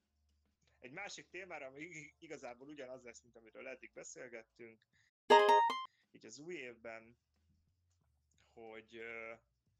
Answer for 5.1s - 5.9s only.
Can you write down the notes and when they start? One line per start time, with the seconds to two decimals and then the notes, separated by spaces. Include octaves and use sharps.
5.30 G#4 C5 D#5 A#5
5.39 C6
5.49 A#5
5.70 C6